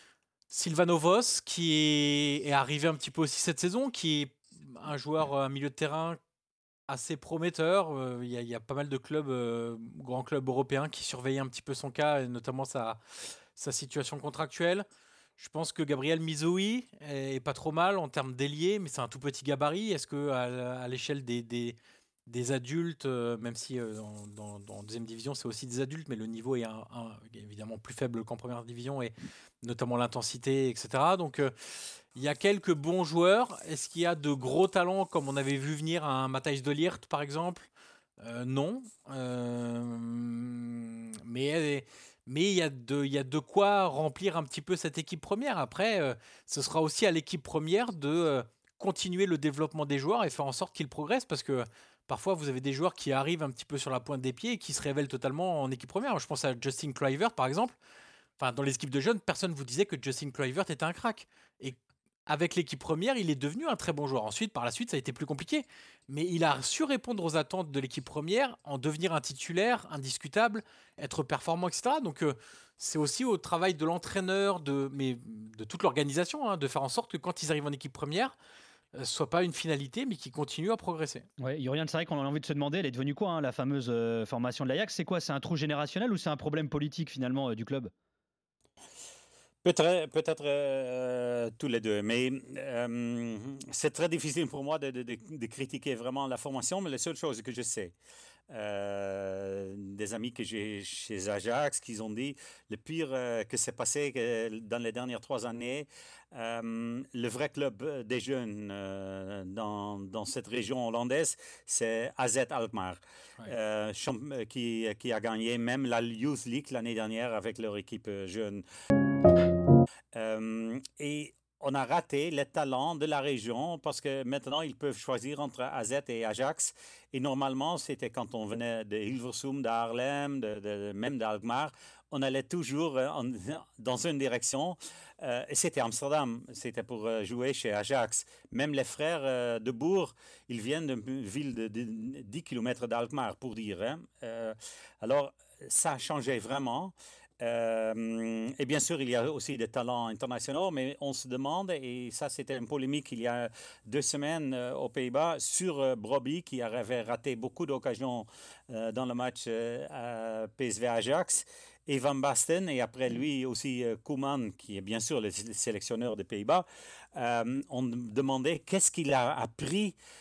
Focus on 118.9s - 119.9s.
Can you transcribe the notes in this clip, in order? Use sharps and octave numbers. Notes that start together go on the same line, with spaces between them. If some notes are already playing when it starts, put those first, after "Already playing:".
Already playing: C#3 G#3 C#4 C#5
F2 D#5
C#3 F3 A#3